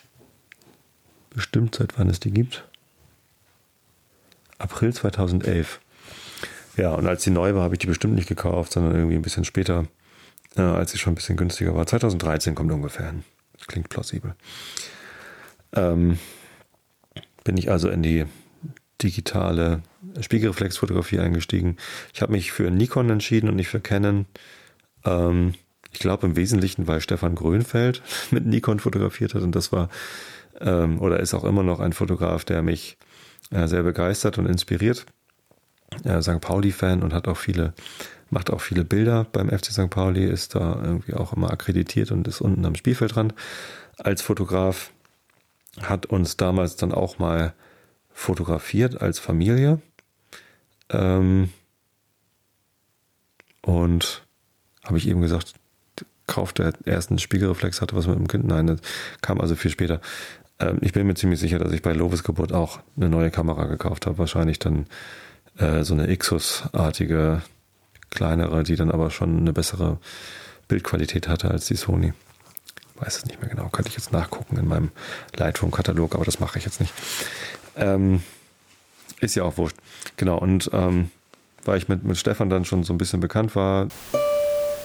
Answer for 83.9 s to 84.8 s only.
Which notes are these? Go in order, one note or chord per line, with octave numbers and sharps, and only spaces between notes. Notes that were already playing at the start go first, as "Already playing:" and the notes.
D5